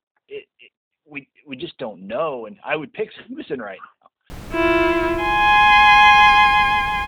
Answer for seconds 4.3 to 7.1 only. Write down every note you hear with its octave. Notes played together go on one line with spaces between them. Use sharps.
E4 F4
G#5 C6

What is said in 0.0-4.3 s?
it, it, we we just don't know. And I would pick Stevenson right now.